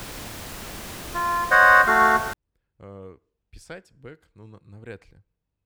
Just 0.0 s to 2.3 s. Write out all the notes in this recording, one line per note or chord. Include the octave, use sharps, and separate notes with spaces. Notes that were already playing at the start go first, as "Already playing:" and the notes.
F4
C5 C#5 D#5 F#5
A3 F#4 F5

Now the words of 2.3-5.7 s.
Э, Писать бэк, ну, на- навряд ли.